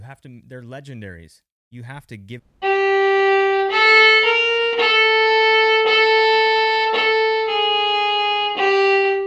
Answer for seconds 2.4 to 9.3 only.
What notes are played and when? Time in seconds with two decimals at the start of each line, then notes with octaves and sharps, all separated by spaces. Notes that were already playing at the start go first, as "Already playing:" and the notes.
2.63 G4
3.71 A4
4.25 A#4
4.79 A4
5.86 A4
6.94 A4
7.49 G#4
8.57 G4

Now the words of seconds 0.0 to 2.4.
have to. They're legendaries. You have to give